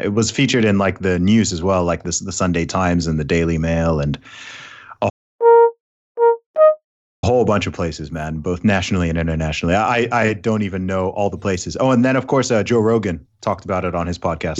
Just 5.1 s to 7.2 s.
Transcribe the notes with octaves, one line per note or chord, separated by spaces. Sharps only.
A#4
A#4
D#5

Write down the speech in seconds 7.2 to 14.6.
whole bunch of places, man, both nationally and internationally. I I don't even know all the places. Oh, and then of course uh, Joe Rogan talked about it on his podcast.